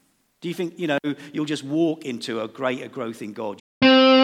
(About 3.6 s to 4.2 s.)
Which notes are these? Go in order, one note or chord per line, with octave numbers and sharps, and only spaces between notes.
C4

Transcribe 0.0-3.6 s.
Do you think, you know, you'll just walk into a greater growth in God?